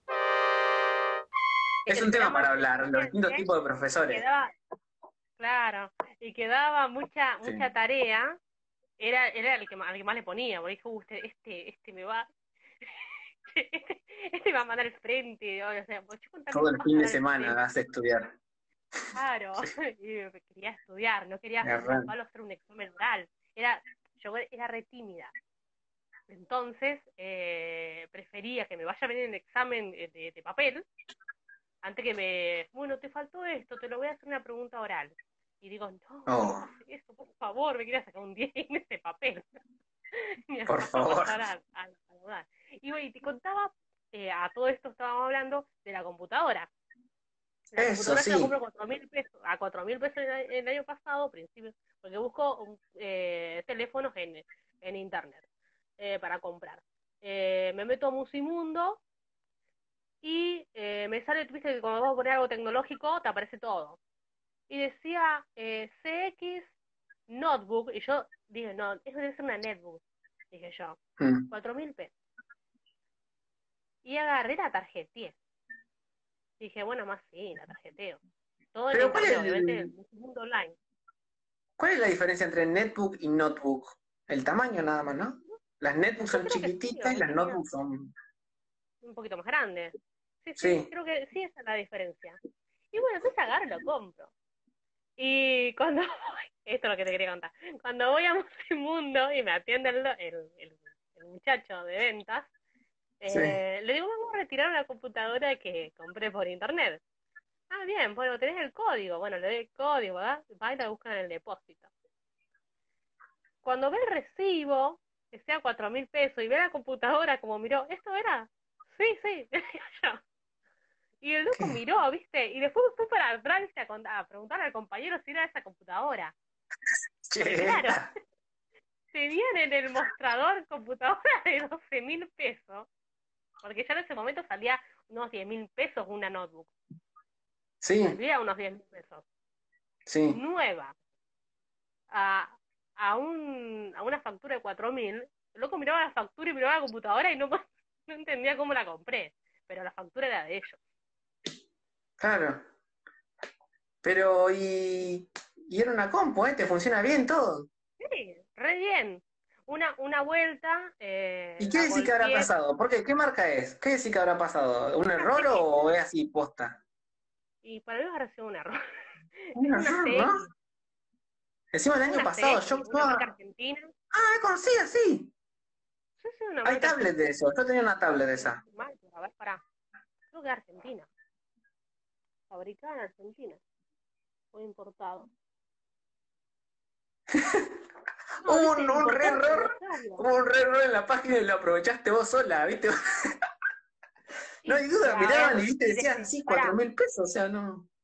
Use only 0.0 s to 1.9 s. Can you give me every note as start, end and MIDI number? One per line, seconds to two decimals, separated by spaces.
0.10 1.18 67
0.10 1.18 68
0.10 1.18 70
0.10 1.18 72
0.10 1.18 74
0.10 1.18 75
1.34 1.80 84
1.34 1.80 85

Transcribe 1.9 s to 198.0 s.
Es un tema para hablar, los distintos tipos de profesores. claro, y quedaba mucha mucha tarea, era era el que, al que más le ponía, porque dijo, usted, este, este me va... este, este va a mandar el frente, o sea, pues Todo el fin de semana vas a estudiar. Claro, y quería estudiar, no quería hacer un examen oral. Era, yo era re tímida. Entonces, eh, prefería que me vaya bien el examen de, papel, antes que me, bueno, te faltó esto, te lo voy a hacer una pregunta oral. Y digo, no, oh. eso, por favor, me quería sacar un 10 en este papel. por favor. y, te contaba, eh, a todo esto estábamos hablando de la computadora. Eso, sí. la compro pesos, a 4 mil pesos el, año pasado, principio, porque busco eh, teléfonos en, en internet eh, para comprar. Eh, me meto a Musimundo y me sale, viste que cuando vas a poner algo tecnológico te aparece todo. Y decía eh, CX Notebook, y yo dije, no, eso debe ser una netbook, dije yo, mm. cuatro mil pesos. Y agarré la tarjeta dije, bueno, más sí, la tarjeteo. Todo el ¿cuál es el... mundo online. ¿Cuál es la diferencia entre netbook y notebook? El tamaño nada más, ¿no? Las netbooks son chiquititas y las notebooks son... Un poquito más grandes. Sí, sí, creo que sí esa es la diferencia. Y bueno, entonces agarro y lo compro. Y cuando esto es lo que te quería contar, cuando voy a Mundo y me atiende el, el muchacho de ventas, eh, le digo, vamos a retirar una computadora que compré por internet. Ah, bien, bueno, tenés el código. Bueno, le doy el código, ¿verdad? Va y la buscan en el depósito. Cuando ve el recibo, que sea cuatro mil pesos, y ve la computadora como miró, ¿esto era? Sí, sí, Y el loco miró, ¿viste? Y después fue para atrás a, a preguntarle al compañero si era esa computadora. Claro, tenían en el mostrador computadora de 12 mil pesos porque ya en ese momento salía unos 10 mil pesos una notebook. Sí. Salía unos 10 mil pesos. Sí. Nueva. A, a, un, a una factura de 4 mil. Loco miraba la factura y miraba la computadora y no, no entendía cómo la compré. Pero la factura era de ellos. Claro. Pero, y, y era una compu, ¿eh? ¿Te funciona bien todo? Sí, re bien una, una vuelta. Eh, ¿Y qué decís que habrá pasado? ¿Por qué? ¿Qué marca es? ¿Qué decís que habrá pasado? ¿Un error o es así posta? Y para mí a ser un error. Un error, ¿no? Encima el año pasado yo... Una argentina. Ah, conocía, sí. Hay tablet de eso, yo tenía una tablet de esa. A ver, pará. Creo que Argentina. Fabricada en Argentina. Fue importado. hubo un, un re error, hubo un re error en la página y lo aprovechaste vos sola, ¿viste? no hay duda, miraban y viste, decían, sí, cuatro mil pesos, o sea, no.